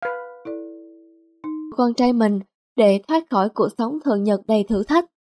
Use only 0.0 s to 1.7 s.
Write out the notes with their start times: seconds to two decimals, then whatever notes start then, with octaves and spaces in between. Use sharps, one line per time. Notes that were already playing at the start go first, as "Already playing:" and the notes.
0.02 B4 F5
0.45 E4 A4 D5
1.44 D#4